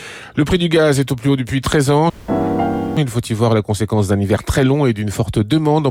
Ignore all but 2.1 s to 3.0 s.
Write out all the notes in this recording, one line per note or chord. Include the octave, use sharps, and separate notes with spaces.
G2 E3 G3 A#3 C#4 E5 F#5
F5 G5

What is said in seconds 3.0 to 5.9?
Il faut y voir la conséquence d'un hiver très long et d'une forte demande en